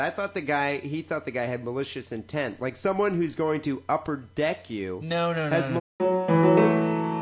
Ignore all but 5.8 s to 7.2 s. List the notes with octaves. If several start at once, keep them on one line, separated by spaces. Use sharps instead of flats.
F#3
E3
F#3
A3